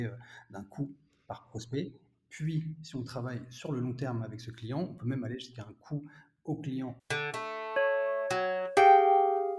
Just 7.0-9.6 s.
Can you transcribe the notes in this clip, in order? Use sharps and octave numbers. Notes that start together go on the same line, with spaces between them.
D3
A3
C#5
F#3
G4 G#4 F5 G5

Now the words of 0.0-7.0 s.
euh, d'un coût par prospect. Puis, si on travaille sur le long terme avec ce client, on peut même aller jusqu'à un coût au client